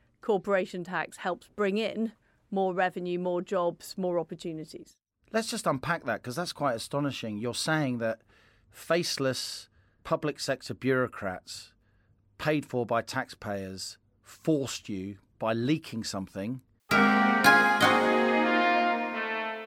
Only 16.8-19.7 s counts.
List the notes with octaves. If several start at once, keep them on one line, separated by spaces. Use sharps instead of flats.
G#3 A#3 C4 G4 A#4 E5 F#5
F4 G#4 G#5
A#3 C4 D#4 F#4 D#5
F4
A3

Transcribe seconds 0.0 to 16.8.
corporation tax helps bring in more revenue, more jobs, more opportunities. Let's just unpack that because that's quite astonishing. You're saying that faceless public sector bureaucrats paid for by taxpayers forced you by leaking something